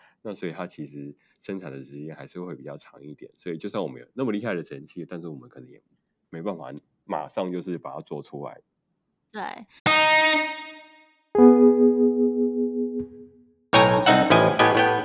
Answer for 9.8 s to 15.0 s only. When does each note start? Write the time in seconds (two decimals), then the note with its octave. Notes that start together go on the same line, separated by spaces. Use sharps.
9.87 D#4
11.35 B3 G#4
13.73 B1 A2 C#5 G5 G#5 A#5
14.06 C2 C4 D#4 E5 F#5
14.30 A1 F3 E4 D#5 G#5
14.59 A2 B3 G4 D#5 G#5
14.75 A2 B3 G5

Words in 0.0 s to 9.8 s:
那所以它其实生产的时间还是会比较长一点。所以就算我们有那么厉害的神器，但是我们可能也没办法马上就是把它做出来。对，